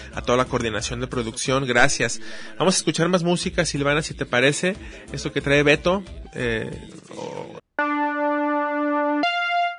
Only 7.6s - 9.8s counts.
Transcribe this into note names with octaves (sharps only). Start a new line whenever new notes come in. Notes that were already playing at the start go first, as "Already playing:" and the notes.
D4
F5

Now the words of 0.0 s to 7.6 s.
a toda la coordinación de producción, gracias. Vamos a escuchar más música, Silvana, si te parece, esto que trae Beto, eh, o-